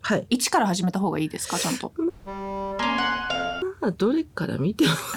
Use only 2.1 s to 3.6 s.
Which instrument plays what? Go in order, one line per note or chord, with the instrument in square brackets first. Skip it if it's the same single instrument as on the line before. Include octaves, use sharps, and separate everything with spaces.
[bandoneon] G3
[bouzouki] A#3 C#4 [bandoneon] G#5 C6
[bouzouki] F#5
[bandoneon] F2 [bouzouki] F5